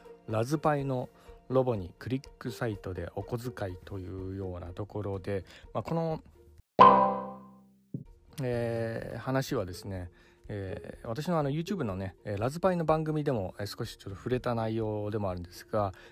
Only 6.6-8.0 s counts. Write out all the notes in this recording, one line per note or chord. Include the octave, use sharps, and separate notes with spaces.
C2 G4 B4 C5